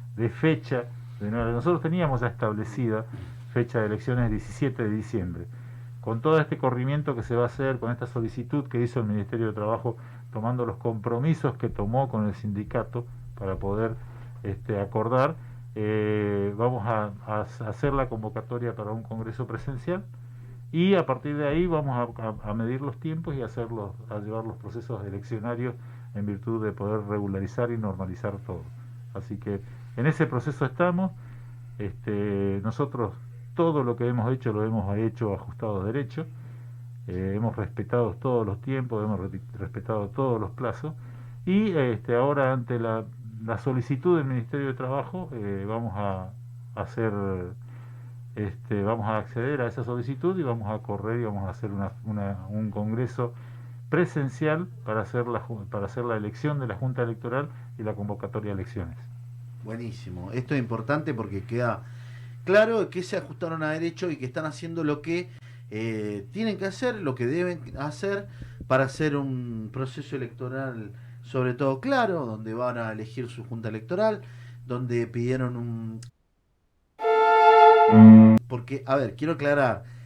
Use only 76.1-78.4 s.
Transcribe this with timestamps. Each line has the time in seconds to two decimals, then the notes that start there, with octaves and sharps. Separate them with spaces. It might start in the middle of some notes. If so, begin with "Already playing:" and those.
77.02 A4 F5
77.89 A2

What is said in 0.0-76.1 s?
de fecha de nuevo. Nosotros teníamos ya establecida fecha de elecciones el 17 de diciembre. Con todo este corrimiento que se va a hacer, con esta solicitud que hizo el Ministerio de Trabajo, tomando los compromisos que tomó con el sindicato para poder este, acordar, eh, vamos a, hacer la convocatoria para un congreso presencial y a partir de ahí vamos a medir los tiempos y hacerlos, a llevar los procesos eleccionarios en virtud de poder regularizar y normalizar todo. Así que en ese proceso estamos. Este, nosotros todo lo que hemos hecho lo hemos hecho ajustado derecho. Eh, hemos respetado todos los tiempos, hemos re- respetado todos los plazos y este, ahora ante la, solicitud del Ministerio de Trabajo eh, vamos a hacer este, vamos a acceder a esa solicitud y vamos a correr y vamos a hacer un congreso presencial para hacer, la, para hacer la elección de la Junta Electoral y la convocatoria de elecciones. Buenísimo. Esto es importante porque queda claro que se ajustaron a derecho y que están haciendo lo que eh, tienen que hacer, lo que deben hacer para hacer un proceso electoral sobre todo claro, donde van a elegir su junta electoral, donde pidieron un...